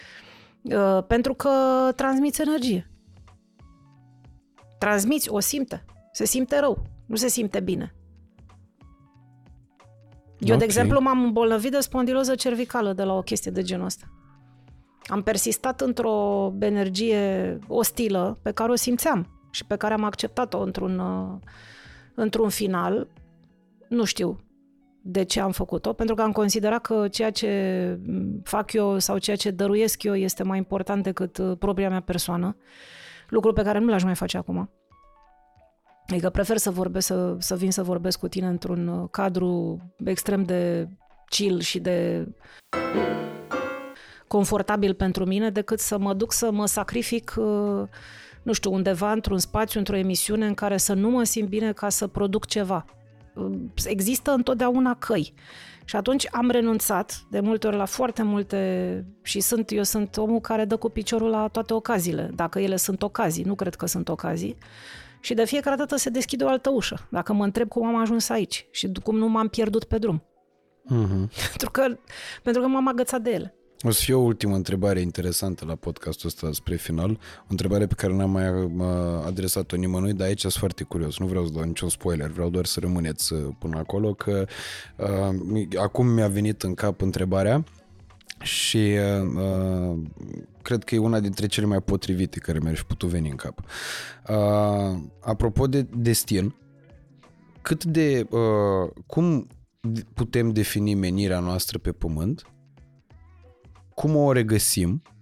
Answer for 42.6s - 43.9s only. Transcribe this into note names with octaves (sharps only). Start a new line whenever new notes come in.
B1 E4 C5 E5 F#5 E6
D#3 G3 A3 D#4 F4 B4
C#4 C5 D6 F6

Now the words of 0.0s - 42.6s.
Uh, pentru că transmiți energie. Transmiți, o simte. Se simte rău, nu se simte bine. Eu, okay. de exemplu, m-am îmbolnăvit de spondiloză cervicală de la o chestie de genul ăsta. Am persistat într-o energie ostilă pe care o simțeam și pe care am acceptat-o într-un, uh, într-un final. Nu știu, de ce am făcut-o, pentru că am considerat că ceea ce fac eu sau ceea ce dăruiesc eu este mai important decât uh, propria mea persoană, lucru pe care nu l-aș mai face acum. Adică prefer să vorbesc, să, să vin să vorbesc cu tine într-un uh, cadru extrem de chill și de